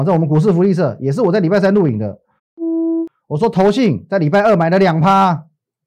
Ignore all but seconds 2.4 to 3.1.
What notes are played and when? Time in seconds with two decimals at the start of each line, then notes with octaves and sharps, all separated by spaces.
2.60 E4